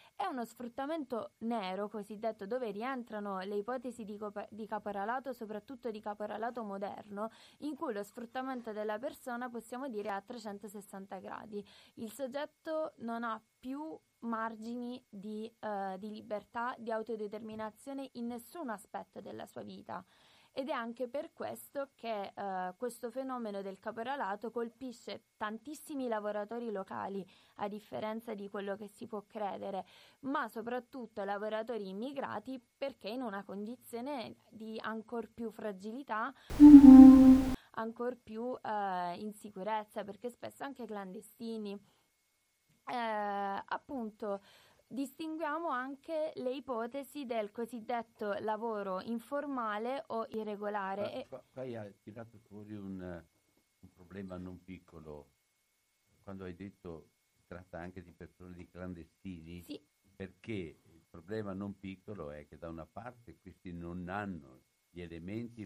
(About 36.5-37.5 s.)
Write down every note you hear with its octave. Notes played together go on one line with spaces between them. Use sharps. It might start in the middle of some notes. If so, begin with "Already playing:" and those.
D4
C#4
C4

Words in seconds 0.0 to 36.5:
È uno sfruttamento nero, cosiddetto, dove rientrano le ipotesi di, cop- di caporalato, soprattutto di caporalato moderno, in cui lo sfruttamento della persona possiamo dire è a 360 gradi. Il soggetto non ha più margini di, eh, di libertà, di autodeterminazione in nessun aspetto della sua vita ed è anche per questo che eh, questo fenomeno del caporalato colpisce tantissimi lavoratori locali, a differenza di quello che si può credere, ma soprattutto lavoratori immigrati perché in una condizione di ancor più fragilità,